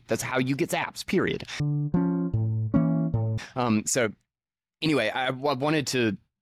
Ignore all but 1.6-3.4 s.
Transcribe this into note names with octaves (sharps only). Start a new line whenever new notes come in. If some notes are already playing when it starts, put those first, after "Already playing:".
Already playing: D3
F3 C#4
A2
E3 A#3 C#4
A2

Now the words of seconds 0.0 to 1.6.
That's how you get apps. Period.